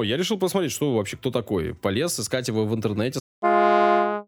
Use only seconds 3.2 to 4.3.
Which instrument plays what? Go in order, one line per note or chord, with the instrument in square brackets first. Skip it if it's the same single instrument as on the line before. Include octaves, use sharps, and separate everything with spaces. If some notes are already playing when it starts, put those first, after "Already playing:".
[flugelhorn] G#3 [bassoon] F4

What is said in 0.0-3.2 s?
я решил посмотреть, что вообще, кто такой. Полез искать его в интернете,